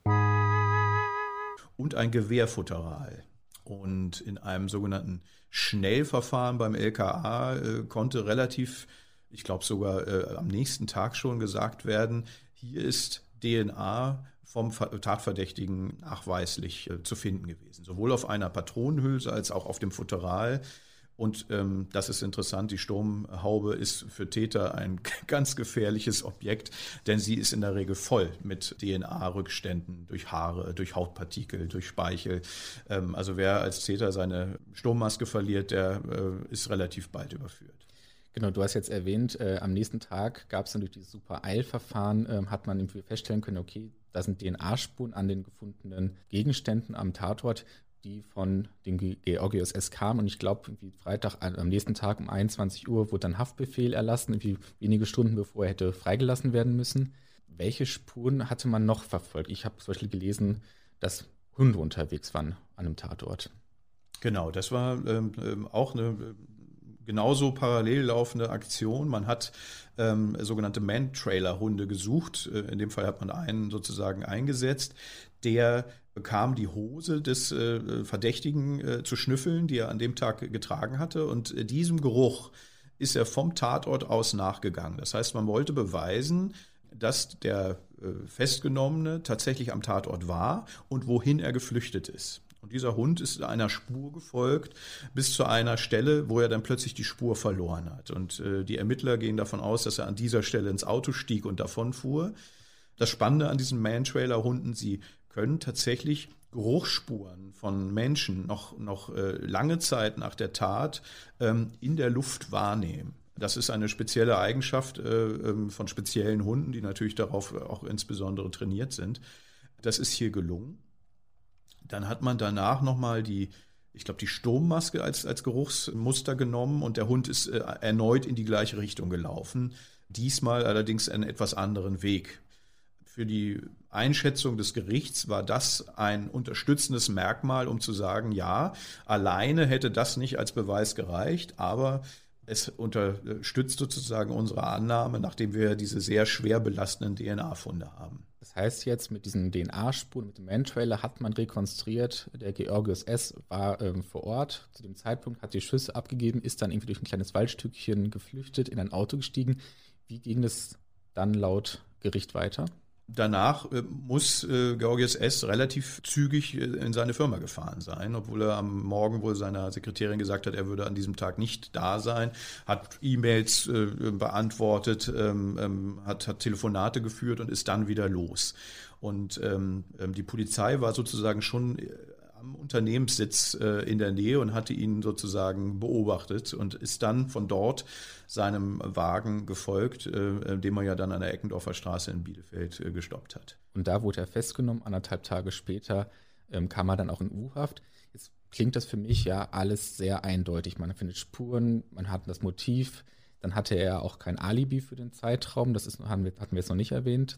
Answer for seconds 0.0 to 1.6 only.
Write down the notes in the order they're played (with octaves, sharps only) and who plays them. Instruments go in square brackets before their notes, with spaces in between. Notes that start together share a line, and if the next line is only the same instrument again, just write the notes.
[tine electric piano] G#2 [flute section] G#4 B5 D#6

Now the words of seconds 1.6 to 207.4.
und ein Gewehrfutteral. Und in einem sogenannten Schnellverfahren beim LKA äh, konnte relativ, ich glaube sogar äh, am nächsten Tag schon gesagt werden, hier ist DNA vom Tatverdächtigen nachweislich äh, zu finden gewesen. Sowohl auf einer Patronenhülse als auch auf dem Futteral. Und ähm, das ist interessant, die Sturmhaube ist für Täter ein ganz gefährliches Objekt, denn sie ist in der Regel voll mit DNA-Rückständen durch Haare, durch Hautpartikel, durch Speichel. Ähm, also wer als Täter seine Sturmmaske verliert, der äh, ist relativ bald überführt. Genau, du hast jetzt erwähnt, äh, am nächsten Tag gab es dann durch dieses super Eilverfahren, äh, hat man feststellen können, okay, da sind DNA-Spuren an den gefundenen Gegenständen am Tatort, die von dem Georgios S. kamen. Und ich glaube, Freitag, äh, am nächsten Tag um 21 Uhr wurde dann Haftbefehl erlassen, irgendwie wenige Stunden bevor er hätte freigelassen werden müssen. Welche Spuren hatte man noch verfolgt? Ich habe zum Beispiel gelesen, dass Hunde unterwegs waren an einem Tatort. Genau, das war ähm, ähm auch eine genauso parallel laufende Aktion. Man hat ähm, sogenannte Man-Trailer-Hunde gesucht. Äh, in dem Fall hat man einen sozusagen eingesetzt. Der bekam die Hose des äh, Verdächtigen äh, zu schnüffeln, die er an dem Tag getragen hatte. Und äh, diesem Geruch ist er vom Tatort aus nachgegangen. Das heißt, man wollte beweisen, dass der äh, Festgenommene tatsächlich am Tatort war und wohin er geflüchtet ist. Und dieser Hund ist einer Spur gefolgt bis zu einer Stelle, wo er dann plötzlich die Spur verloren hat. Und äh, die Ermittler gehen davon aus, dass er an dieser Stelle ins Auto stieg und davonfuhr. Das Spannende an diesen Man-Trailer-Hunden, sie können tatsächlich Geruchsspuren von Menschen noch, noch äh, lange Zeit nach der Tat ähm, in der Luft wahrnehmen. Das ist eine spezielle Eigenschaft äh, ähm, von speziellen Hunden, die natürlich darauf auch insbesondere trainiert sind. Das ist hier gelungen. Dann hat man danach nochmal die, ich glaube, die Sturmmaske als, als Geruchsmuster genommen und der Hund ist äh, erneut in die gleiche Richtung gelaufen. Diesmal allerdings einen etwas anderen Weg. Für die Einschätzung des Gerichts war das ein unterstützendes Merkmal, um zu sagen, ja, alleine hätte das nicht als Beweis gereicht, aber es unterstützt sozusagen unsere Annahme, nachdem wir diese sehr schwer belastenden DNA-Funde haben. Das heißt jetzt, mit diesen DNA-Spuren, mit dem Man-Trailer hat man rekonstruiert, der Georgios S. war ähm, vor Ort, zu dem Zeitpunkt hat die Schüsse abgegeben, ist dann irgendwie durch ein kleines Waldstückchen geflüchtet, in ein Auto gestiegen. Wie ging es dann laut Gericht weiter? Danach äh, muss äh, Georgios S. relativ zügig äh, in seine Firma gefahren sein, obwohl er am Morgen wohl seiner Sekretärin gesagt hat, er würde an diesem Tag nicht da sein, hat E-Mails äh, beantwortet, ähm, ähm, hat, hat Telefonate geführt und ist dann wieder los. Und ähm, ähm die Polizei war sozusagen schon am Unternehmenssitz äh, in der Nähe und hatte ihn sozusagen beobachtet und ist dann von dort seinem Wagen gefolgt, äh, den man ja dann an der Eckendorfer Straße in Bielefeld äh, gestoppt hat. Und da wurde er festgenommen. Anderthalb Tage später ähm, kam er dann auch in U-Haft. Jetzt klingt das für mich ja alles sehr eindeutig. Man findet Spuren, man hat das Motiv, dann hatte er auch kein Alibi für den Zeitraum, das ist, hatten wir, hatten wir jetzt noch nicht erwähnt.